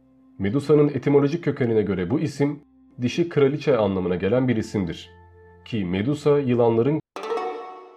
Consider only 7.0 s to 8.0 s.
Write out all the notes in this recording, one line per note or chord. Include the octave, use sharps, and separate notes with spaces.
G3
A3
A#4
F#4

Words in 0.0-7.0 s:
Medusa'nın etimolojik kökenine göre bu isim, dişi kraliçe anlamına gelen bir isimdir. Ki Medusa yılanların